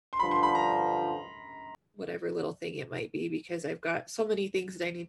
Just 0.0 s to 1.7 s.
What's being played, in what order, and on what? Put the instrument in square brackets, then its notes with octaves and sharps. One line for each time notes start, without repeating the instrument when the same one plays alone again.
[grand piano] C6
[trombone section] G2 D3 F3 [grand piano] B5
[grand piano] C6
B5
A#5